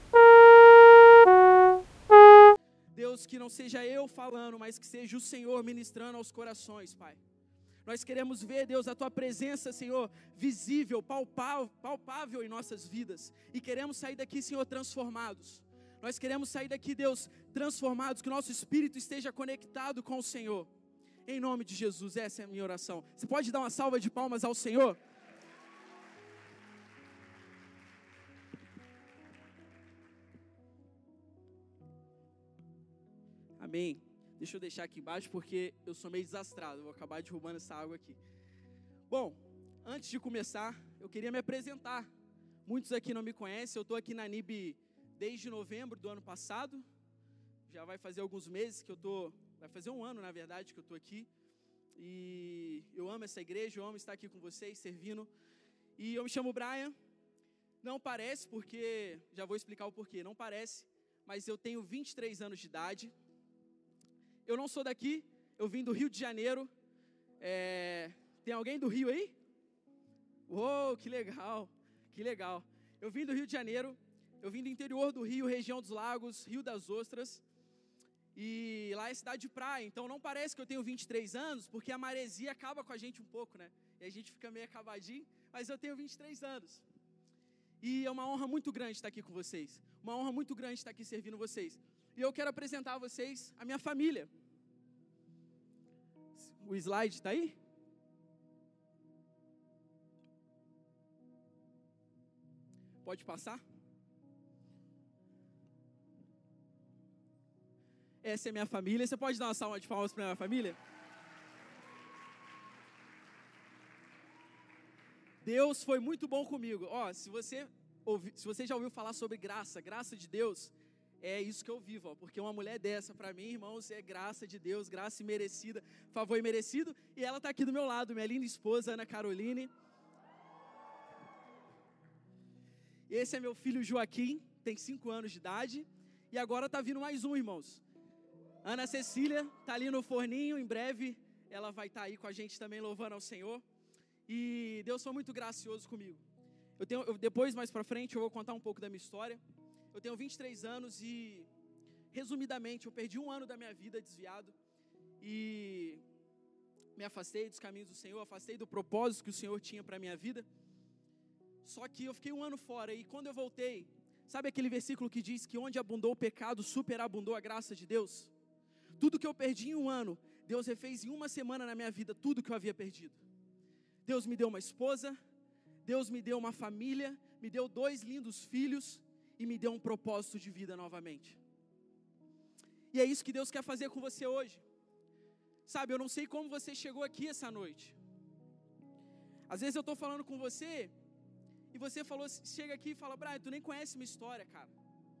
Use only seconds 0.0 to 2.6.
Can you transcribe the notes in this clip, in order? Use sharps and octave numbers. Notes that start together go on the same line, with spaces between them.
A#4
F#4
G#4